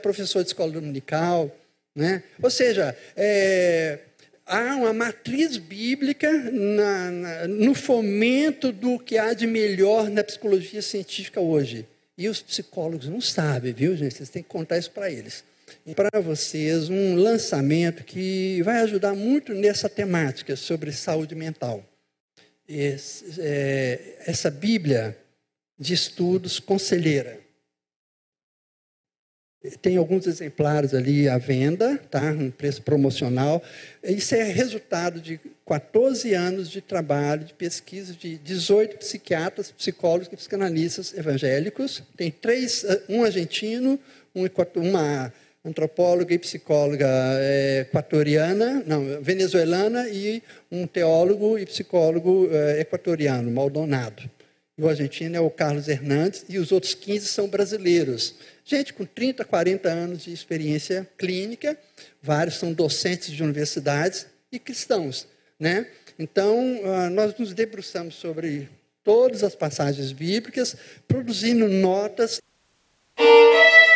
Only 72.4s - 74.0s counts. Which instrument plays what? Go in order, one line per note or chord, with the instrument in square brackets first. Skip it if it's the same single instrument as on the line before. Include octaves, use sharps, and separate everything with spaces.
[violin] D4 A#4
E5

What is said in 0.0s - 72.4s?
professor de escola dominical, né? Ou seja, é, há uma matriz bíblica na, na, no fomento do que há de melhor na psicologia científica hoje. E os psicólogos não sabem, viu, gente? Vocês têm que contar isso para eles. Para vocês, um lançamento que vai ajudar muito nessa temática sobre saúde mental. Esse, é, essa Bíblia de estudos conselheira Tem alguns exemplares ali à venda, tá? um preço promocional. Isso é resultado de 14 anos de trabalho, de pesquisa de 18 psiquiatras, psicólogos e psicanalistas evangélicos. Tem três, eh, um argentino, um, uma antropóloga e psicóloga é, equatoriana, não, venezuelana, e um teólogo e psicólogo é, equatoriano, Maldonado. E o argentino é o Carlos Hernandes, e os outros 15 são brasileiros. Gente com 30, 40 anos de experiência clínica, vários são docentes de universidades e cristãos. Né? Então, ah, nós nos debruçamos sobre todas as passagens bíblicas, produzindo notas